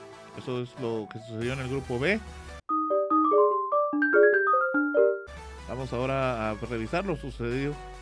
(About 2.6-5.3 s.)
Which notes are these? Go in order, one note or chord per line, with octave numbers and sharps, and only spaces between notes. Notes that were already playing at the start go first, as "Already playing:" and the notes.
D#4 D#6
G4 D5
D#4 D#6
D6
G#4 D5
C6
G4 C6
D5 D6
D4
G6
F4 G#4 D5 F6
G#6
G4 G6
D#6
C5
F6
D4 F6
G4 A#4 D5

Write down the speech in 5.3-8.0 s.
Vamos ahora a revisar lo sucedido